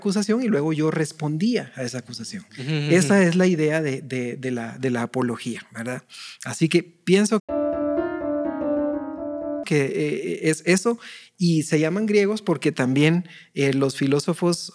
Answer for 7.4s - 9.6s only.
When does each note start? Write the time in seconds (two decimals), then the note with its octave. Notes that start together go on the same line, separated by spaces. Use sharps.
7.49 D4 E4
7.73 D4 E4
7.97 D#4 F4
8.21 D4 E4
8.45 C#4 D#4
8.61 C4 D4
8.77 C4 D4
8.93 C#4 D#4
9.17 D4 E4
9.41 D4 E4